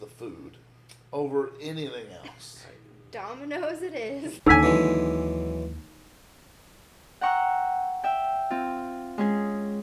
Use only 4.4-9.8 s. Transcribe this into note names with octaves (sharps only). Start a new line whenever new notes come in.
D#2 D3 C#4 D#4 G#5 E6 B6
E3 F#3 G#3
F#5 G5 A#5 C#6 E6 F#6
E5 G5
C4 F4
G#3 C#4 G#4